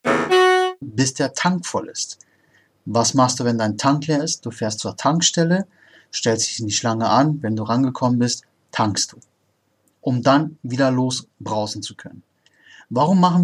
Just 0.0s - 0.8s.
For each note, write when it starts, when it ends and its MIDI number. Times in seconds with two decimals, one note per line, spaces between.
0.04 0.23 39
0.04 0.23 45
0.04 0.23 49
0.04 0.23 52
0.04 0.23 59
0.30 0.67 66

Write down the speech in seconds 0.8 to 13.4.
bis der Tank voll ist. Was machst du, wenn dein Tank leer ist? Du fährst zur Tankstelle, stellst dich in die Schlange an, wenn du rangekommen bist, tankst du um dann wieder losbrausen zu können. Warum machen